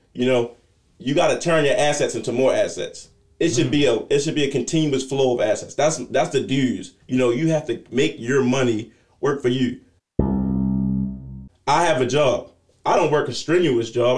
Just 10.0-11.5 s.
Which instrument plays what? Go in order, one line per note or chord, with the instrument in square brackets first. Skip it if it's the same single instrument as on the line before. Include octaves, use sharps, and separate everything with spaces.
[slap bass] C2